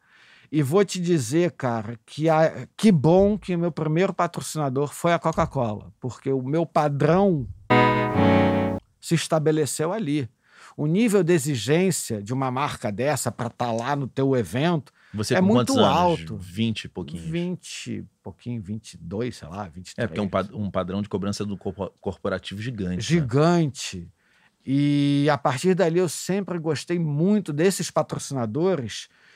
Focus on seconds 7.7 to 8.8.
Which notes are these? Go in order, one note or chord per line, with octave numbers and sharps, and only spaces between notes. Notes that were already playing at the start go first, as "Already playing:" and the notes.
Already playing: B2 G#3 B3 D#4
G2 D#3 F#3 A3 C#4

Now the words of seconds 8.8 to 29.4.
se estabeleceu ali. O nível de exigência de uma marca dessa para estar tá lá no teu evento Você é muito alto. 20 e pouquinho. 20 pouquinho, 22, sei lá, 23. É, porque é um, um padrão de cobrança do corporativo gigante. Né? Gigante. Né? E a partir dali eu sempre gostei muito desses patrocinadores